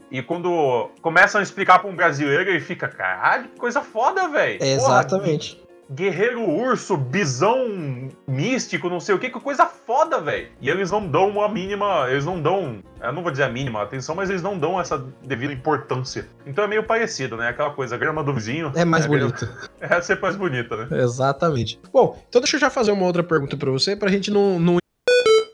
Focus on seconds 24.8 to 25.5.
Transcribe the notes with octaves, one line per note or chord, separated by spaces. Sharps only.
B4
A4